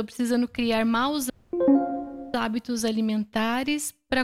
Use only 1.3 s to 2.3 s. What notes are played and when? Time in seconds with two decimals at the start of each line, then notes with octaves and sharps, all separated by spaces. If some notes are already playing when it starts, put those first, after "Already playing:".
1.53 F4
1.60 C5
1.68 C#4
1.75 F5